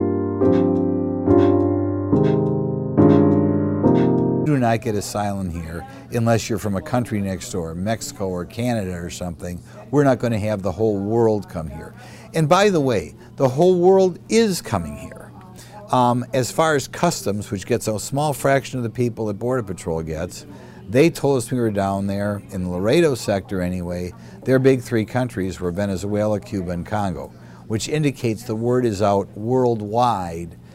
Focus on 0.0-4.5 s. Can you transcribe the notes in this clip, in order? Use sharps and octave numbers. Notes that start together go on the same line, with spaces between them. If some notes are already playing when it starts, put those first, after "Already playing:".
Already playing: G2 G3 A#3 F4
G2 F3 C4 G4
G2 G3 C#4 F4
C3 D#3 G#3 C4
G2 D#3 G#3 C#4 F4
C3 F3 A#3 D#4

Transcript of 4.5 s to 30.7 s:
do not get asylum here unless you're from a country next door, Mexico or Canada or something. We're not going to have the whole world come here. And by the way, the whole world is coming here. Um, as far as customs, which gets a small fraction of the people that Border Patrol gets, they told us we were down there in the Laredo sector anyway. Their big three countries were Venezuela, Cuba, and Congo, which indicates the word is out worldwide